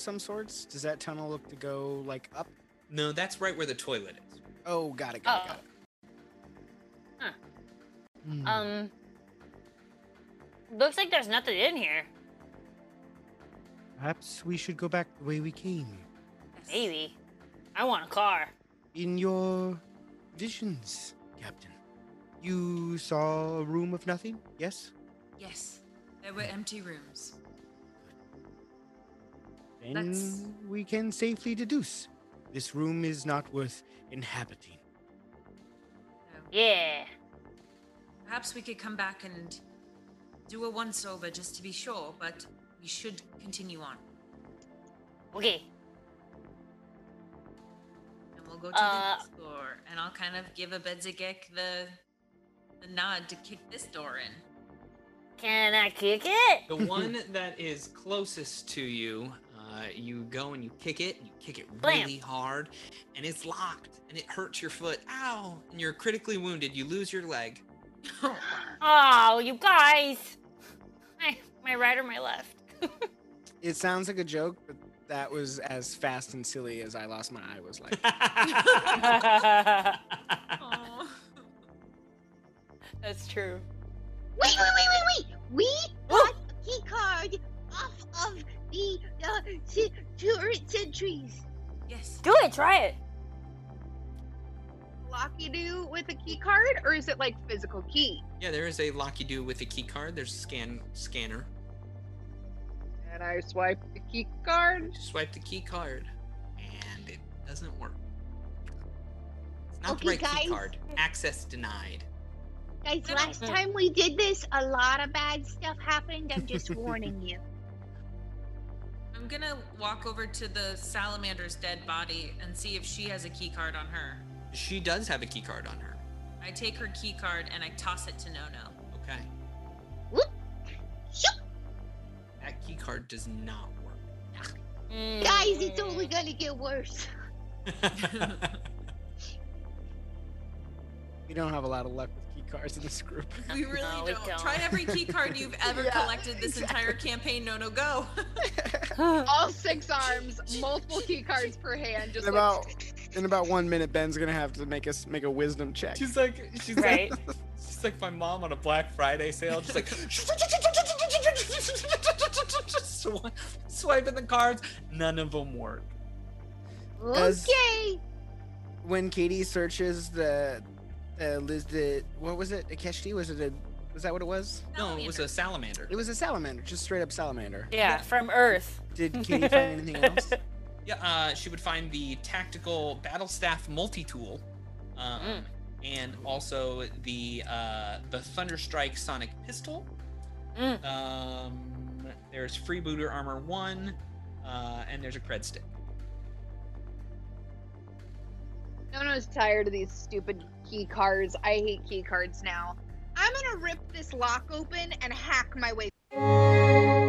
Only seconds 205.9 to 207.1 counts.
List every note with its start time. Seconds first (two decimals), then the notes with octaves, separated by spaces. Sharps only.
206.14 G#2 C#4 G#4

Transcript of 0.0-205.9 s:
some sorts. Does that tunnel look to go like up? No, that's right where the toilet is. Oh, got it, got it, Oh. got it. Hmm. Um. Looks like there's nothing in here. Perhaps we should go back the way we came. Maybe. I want a car. In your visions, Captain, you saw a room of nothing, yes? Yes, there were empty rooms. Then That's- we can safely deduce this room is not worth inhabiting. So Yeah. perhaps we could come back and do a once over just to be sure, but we should continue on. Okay. And we'll go to Uh, the store, and I'll kind of give Abedzagak the the nod to kick this door in. Can I kick it? The one that is closest to you, uh, you go and you kick it, and you kick it Blam. really hard, and it's locked, and it hurts your foot. Ow! And you're critically wounded. You lose your leg. Oh, you guys. My, my right or my left? It sounds like a joke, but that was as fast and silly as I lost my eye was like. That's true. Wait, wait, wait, wait, wait! We got a key card off of the uh, se- turret sentries. yes. Do it. Try it. Locky do with a key card, or is it like physical key? yeah, there is a locky do with a key card. There's a scan scanner. And I swipe the key card. Swipe the key card, and it doesn't work. It's not Okay, the right key card. Access denied. Guys, last time we did this, a lot of bad stuff happened. I'm just warning you. I'm gonna walk over to the salamander's dead body and see if she has a key card on her. She does have a key card on her. I take her key card and I toss it to Nono. Okay. Whoop. Shoop. That key card does not work. Guys, it's only gonna get worse. We don't have a lot of luck with key cards in this group. We really No, don't. don't. Try every key card you've ever Yeah, collected this entire campaign. No, no, go. All six arms, multiple key cards per hand. Just In like, about in about one minute, Ben's gonna have to make us make a wisdom check. She's like, she's Right. like, she's like my mom on a Black Friday sale, just like swi- swiping the cards. None of them work. Does- Okay. when Katie searches the uh, Liz, the what was it? Ikeshti? Was it a? Was that what it was? No, it was a salamander. It was a salamander, just straight up salamander. Yeah, from Earth. Did Katie find anything else? Yeah, uh, she would find the tactical battle staff multi-tool, um, Mm. and also the uh, the Thunderstrike sonic pistol. Mm. Um, there's freebooter armor one, uh, and there's a cred stick. Nono's tired of these stupid key cards. I hate key cards now. I'm gonna rip this lock open and hack my way